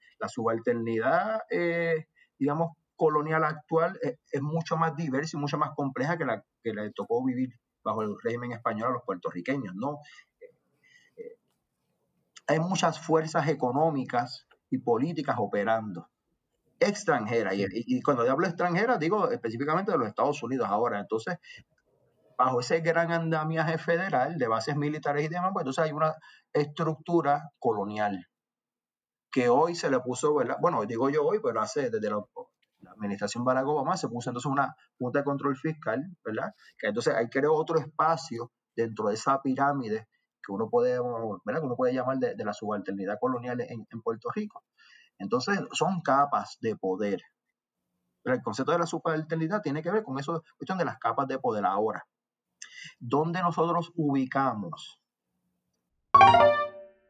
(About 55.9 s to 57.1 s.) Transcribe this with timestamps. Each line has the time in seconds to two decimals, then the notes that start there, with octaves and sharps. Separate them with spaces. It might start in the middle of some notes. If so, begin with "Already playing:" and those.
56.14 C#6
56.21 G5
56.27 A#5
56.34 F5
56.40 D5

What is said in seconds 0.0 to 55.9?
la subalternidad, eh, digamos, colonial actual es, eh, mucho más diversa y mucho más compleja que la que le tocó vivir bajo el régimen español a los puertorriqueños, ¿no? hay muchas fuerzas económicas y políticas operando extranjeras. Y, cuando hablo extranjera, digo específicamente de los Estados Unidos ahora. Entonces, bajo ese gran andamiaje federal de bases militares y demás, pues entonces hay una estructura colonial que hoy se le puso, ¿verdad? bueno, digo yo hoy, pero hace desde la, administración Barack Obama se puso entonces una junta de control fiscal, ¿verdad? Que entonces hay creó otro espacio dentro de esa pirámide que uno puede, ¿verdad? Que uno puede llamar de, la subalternidad colonial en, Puerto Rico. Entonces, son capas de poder. Pero el concepto de la subalternidad tiene que ver con eso, cuestión de las capas de poder ahora. ¿Dónde nosotros ubicamos